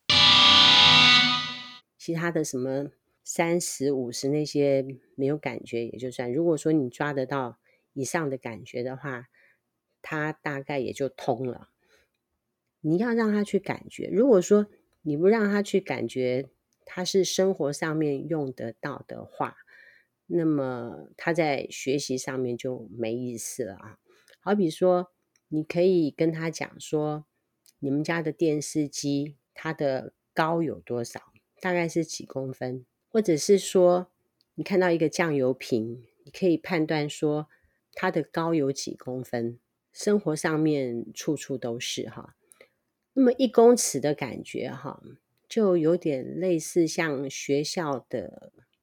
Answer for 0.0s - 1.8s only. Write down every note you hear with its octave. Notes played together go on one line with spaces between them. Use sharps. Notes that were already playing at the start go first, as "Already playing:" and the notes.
B3 D5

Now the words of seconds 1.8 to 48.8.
其他的什么三十五十那些没有感觉也就算。如果说你抓得到以上的感觉的话，他大概也就通了。你要让他去感觉。如果说你不让他去感觉，他是生活上面用得到的话，那么他在学习上面就没意思了啊。好比说，你可以跟他讲说，你们家的电视机它的高有多少？大概是几公分？或者是说，你看到一个酱油瓶，你可以判断说它的高有几公分？生活上面处处都是哈。那么一公尺的感觉哈，就有点类似像学校的